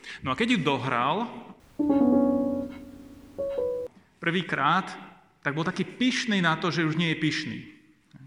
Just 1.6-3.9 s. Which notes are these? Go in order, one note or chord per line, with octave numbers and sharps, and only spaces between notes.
D4
C#4
B3
C#4
C#5
B4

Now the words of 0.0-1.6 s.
No a keď ju dohral